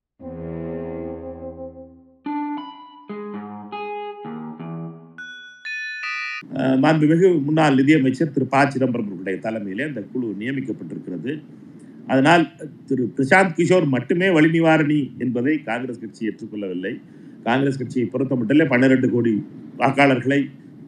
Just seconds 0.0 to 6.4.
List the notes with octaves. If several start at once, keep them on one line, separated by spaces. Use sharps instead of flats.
E2 C4
D4
B5
G#3
G#2
G#4
D#2
E2
F#6
A6 D#7
D#6 A#6 B6 D7 E7
A#6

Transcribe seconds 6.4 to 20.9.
மாண்புமிகு முன்னாள் நிதியமைச்சர் திரு ப. சிதம்பரம் அவர்களுடைய தலைமையிலே அந்த குழு நியமிக்கப்பட்டிருக்கிறது. அதனால் திரு பிரசாந்த் கிஷோர் மட்டுமே வழி நிவாரணி என்பதை காங்கிரஸ் கட்சி ஏற்றுக்கொள்ளவில்லை. காங்கிரஸ் கட்சியை பொறுத்த மட்டும் பன்னிரெண்டு கோடி வாக்காளர்களை